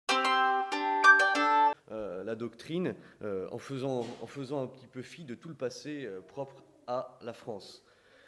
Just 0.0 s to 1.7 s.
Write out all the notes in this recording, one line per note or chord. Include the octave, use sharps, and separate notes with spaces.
C4 G4 C6 E6
C6 E6
D4 G4
D6 G6
D5 G5
D4 A4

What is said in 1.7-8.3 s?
euh, la doctrine euh, en, faisant, un petit peu fi de tout le passé euh, propre à la France.